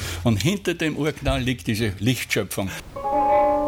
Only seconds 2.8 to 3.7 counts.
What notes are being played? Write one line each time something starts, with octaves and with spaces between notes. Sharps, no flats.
C#5
G#4
D4
C5
D4